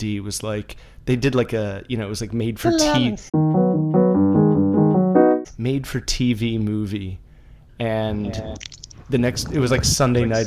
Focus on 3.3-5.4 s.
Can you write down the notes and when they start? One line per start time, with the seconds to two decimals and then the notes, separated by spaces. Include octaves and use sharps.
3.34 D#3
3.54 F#3 B3
3.74 D#3
3.94 F#3 B3
4.14 G2
4.34 D#3 G#3
4.55 G2
4.74 D#3 G#3
4.94 F#3
5.15 B3 D#4 F#4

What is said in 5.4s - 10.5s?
made for TV movie, and the next, it was like Sunday night.